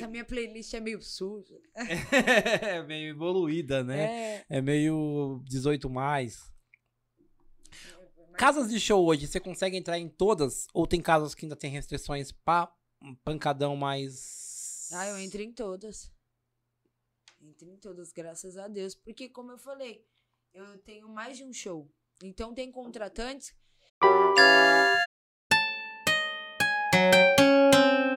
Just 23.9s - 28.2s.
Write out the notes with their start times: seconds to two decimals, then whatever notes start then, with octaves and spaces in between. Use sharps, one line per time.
24.02 F#2 G4 B5 D6
24.37 E3 C#4 F5 G#6 A6 F7
25.51 A5
26.07 D#5
26.60 G#5
26.93 F#3
27.12 G5
27.38 C#4
27.72 C4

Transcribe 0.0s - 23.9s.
que a minha playlist é meio suja. é meio evoluída, né? É. É meio 18 mais. mas- Casas de show hoje, você consegue entrar em todas? Ou tem casas que ainda tem restrições pra um pancadão mais. Ah, eu entro em todas. Entro em todas, graças a Deus. Porque, como eu falei, eu tenho mais de um show. Então, tem contratantes